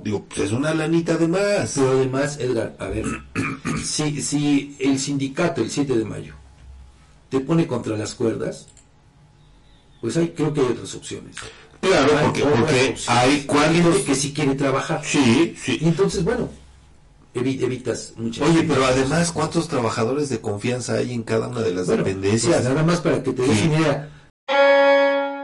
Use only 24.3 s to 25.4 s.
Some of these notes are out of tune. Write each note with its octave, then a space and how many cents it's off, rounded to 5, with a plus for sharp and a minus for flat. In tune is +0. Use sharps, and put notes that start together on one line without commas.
C#4 +10 A#5 +0